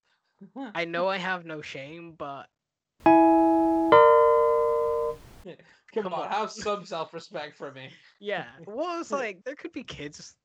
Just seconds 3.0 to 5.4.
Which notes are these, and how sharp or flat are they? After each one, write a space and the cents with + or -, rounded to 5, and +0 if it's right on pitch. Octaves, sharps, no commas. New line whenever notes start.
E4 -10 E5 -10 G#5 +10
A#4 -5 D5 +35 C6 -45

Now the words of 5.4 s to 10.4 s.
Come, come on, on. have some self respect for me. Yeah. Well, it's like there could be kids